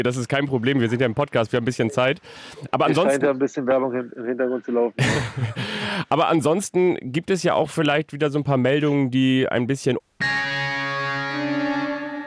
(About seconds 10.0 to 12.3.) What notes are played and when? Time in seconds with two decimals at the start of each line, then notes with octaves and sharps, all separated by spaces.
10.21 C#4 G#4 G#6 A#6
11.31 D4